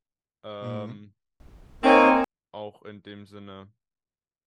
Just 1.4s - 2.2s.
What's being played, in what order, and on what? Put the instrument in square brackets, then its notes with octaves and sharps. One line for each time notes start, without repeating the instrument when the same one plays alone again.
[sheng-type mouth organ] A#3 D#4 A#4 C#5 G#5 [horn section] C4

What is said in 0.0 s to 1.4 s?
Ähm, Mhm.